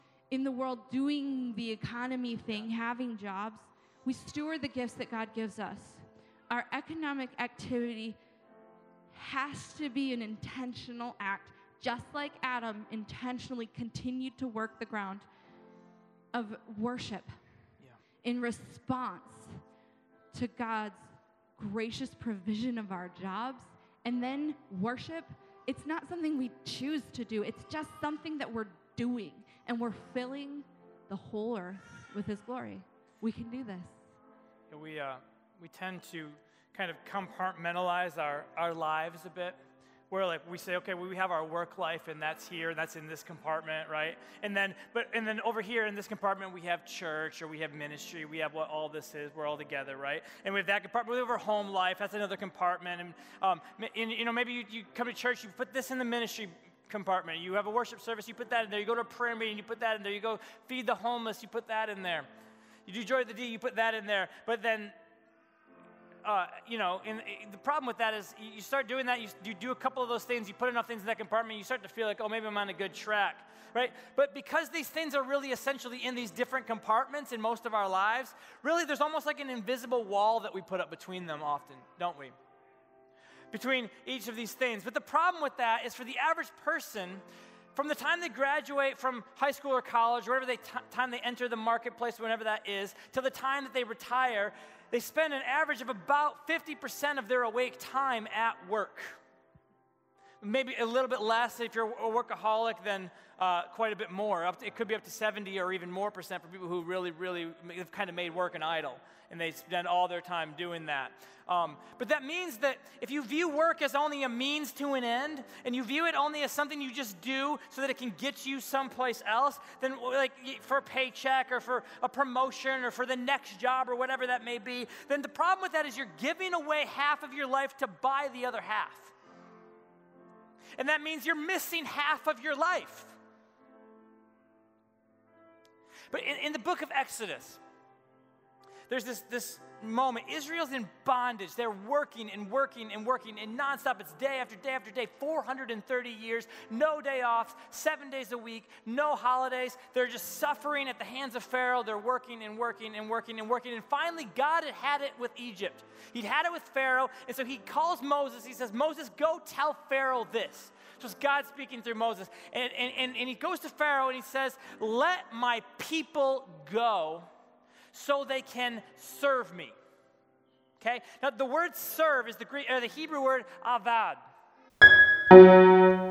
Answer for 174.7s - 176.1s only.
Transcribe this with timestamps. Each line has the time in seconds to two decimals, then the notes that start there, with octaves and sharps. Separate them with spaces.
174.82 G#6
175.31 F#3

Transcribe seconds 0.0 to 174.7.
in the world doing the economy thing, having jobs. We steward the gifts that God gives us. Our economic activity has to be an intentional act, just like Adam intentionally continued to work the ground of worship Yeah. in response to God's gracious provision of our jobs. And then worship, it's not something we choose to do, it's just something that we're doing. And we're filling the whole earth with His glory. We can do this. Yeah, we, uh, we tend to kind of compartmentalize our, our lives a bit. Where like we say, okay, well, we have our work life, and that's here, and that's in this compartment, right? And then, but and then over here in this compartment, we have church, or we have ministry, we have what all this is. We're all together, right? And we have that compartment. We have our home life. That's another compartment. And, um, and you know, maybe you, you come to church, you put this in the ministry compartment. You have a worship service, you put that in there. You go to a prayer meeting, you put that in there. You go feed the homeless, you put that in there. You do joy of the D, you put that in there. But then uh, you know, and uh, the problem with that is you start doing that, you, you do a couple of those things, you put enough things in that compartment, you start to feel like, oh, maybe I'm on a good track, right? But because these things are really essentially in these different compartments in most of our lives, really there's almost like an invisible wall that we put up between them often, don't we? Between each of these things. But the problem with that is for the average person, from the time they graduate from high school or college, wherever they t- time they enter the marketplace, whenever that is, till the time that they retire, they spend an average of about 50% of their awake time at work. Maybe a little bit less if you're a workaholic, then uh, quite a bit more. To, it could be up to 70 or even more percent for people who really, really have kind of made work an idol, and they spend all their time doing that. Um, but that means that if you view work as only a means to an end, and you view it only as something you just do so that it can get you someplace else, then like for a paycheck or for a promotion or for the next job or whatever that may be, then the problem with that is you're giving away half of your life to buy the other half. And that means you're missing half of your life. But in, in, the book of Exodus, there's this, this moment. Israel's in bondage. They're working and working and working and nonstop. It's day after day after day, 430 years, no day off, seven days a week, no holidays. They're just suffering at the hands of Pharaoh. They're working and working and working and working. And finally, God had had it with Egypt. He'd had it with Pharaoh. And so he calls Moses. He says, Moses, go tell Pharaoh this. So it's God speaking through Moses. And, and, and, and he goes to Pharaoh and he says, Let my people go so they can serve me. Okay? Now, the word serve is the, Greek, or the Hebrew word avad.